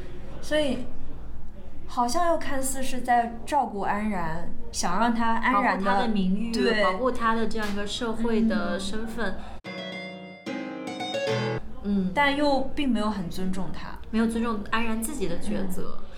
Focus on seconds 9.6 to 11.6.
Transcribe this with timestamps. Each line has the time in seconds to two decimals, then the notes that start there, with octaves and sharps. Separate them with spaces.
9.64 G2 D#3 F#3 F5
9.78 E5
9.92 F5
10.46 F#2 D#3 G#3 C4
10.87 F#5
11.00 F#5
11.14 C#5
11.27 E2 B2 G#3 A4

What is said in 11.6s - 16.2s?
嗯，但又并没有很尊重他，没有尊重安然自己的抉择。